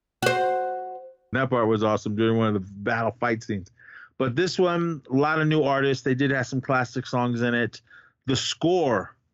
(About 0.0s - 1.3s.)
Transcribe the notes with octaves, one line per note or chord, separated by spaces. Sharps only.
F#4 C5